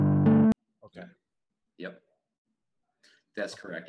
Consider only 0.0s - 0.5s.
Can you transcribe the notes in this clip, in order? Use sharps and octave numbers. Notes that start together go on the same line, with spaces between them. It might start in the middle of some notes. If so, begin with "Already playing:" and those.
Already playing: G2 D3
A3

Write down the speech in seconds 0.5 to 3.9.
okay Yep. That's correct.